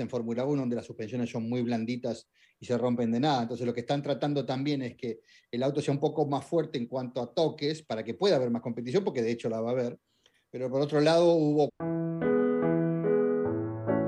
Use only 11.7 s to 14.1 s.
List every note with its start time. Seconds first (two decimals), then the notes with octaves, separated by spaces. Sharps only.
11.80 E3
12.21 G#3 B3
12.62 E3
13.04 G#3 B3
13.45 A2
13.87 E3 A3 C#4 F#4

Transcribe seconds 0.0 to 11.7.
en Fórmula 1, donde las suspensiones son muy blanditas y se rompen de nada. Entonces, lo que están tratando también es que el auto sea un poco más fuerte en cuanto a toques, para que pueda haber más competición, porque de hecho la va a haber pero por otro lado hubo